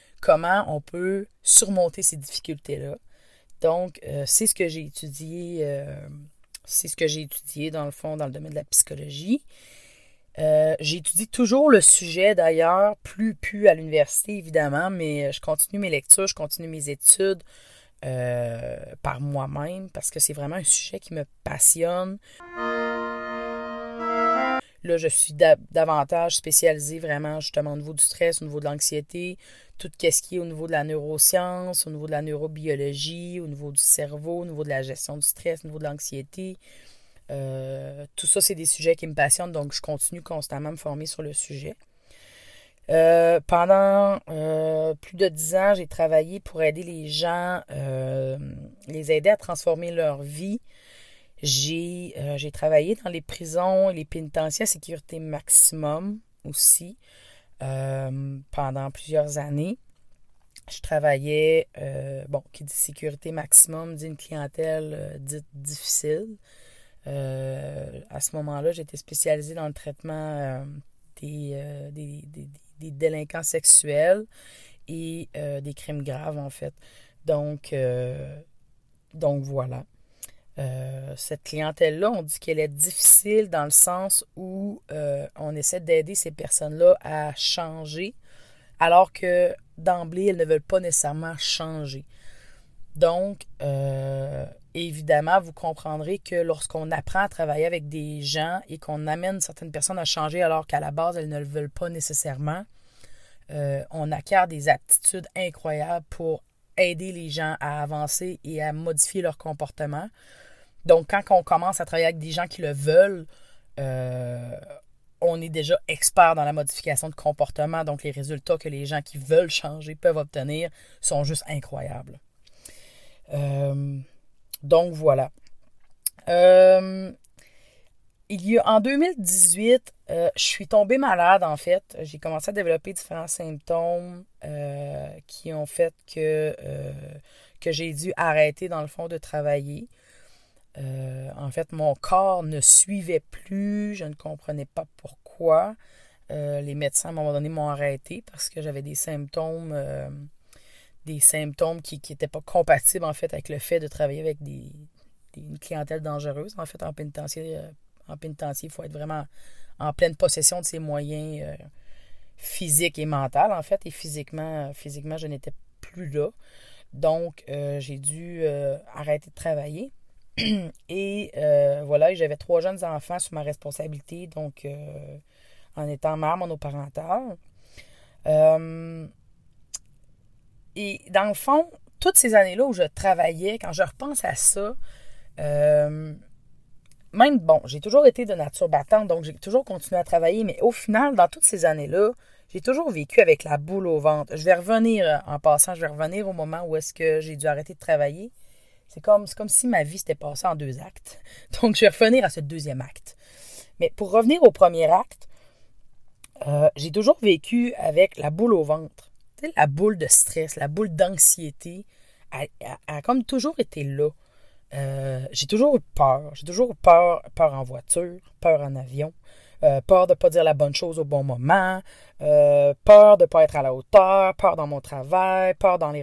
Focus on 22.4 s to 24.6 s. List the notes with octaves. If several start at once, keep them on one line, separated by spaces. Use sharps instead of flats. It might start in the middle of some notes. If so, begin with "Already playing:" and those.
Already playing: F4
A#3 D#5
F4
A#3
A#3
E4 E5
F5
E5
C4 F5